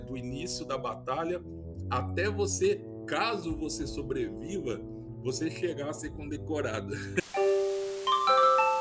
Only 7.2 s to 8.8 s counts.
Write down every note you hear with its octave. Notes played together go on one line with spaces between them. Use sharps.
G4 D5 G5
C6
D6
C5 G5 E6
D6
E6
A5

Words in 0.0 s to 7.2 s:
Do início da batalha até você, caso você sobreviva, você chegar a ser condecorado.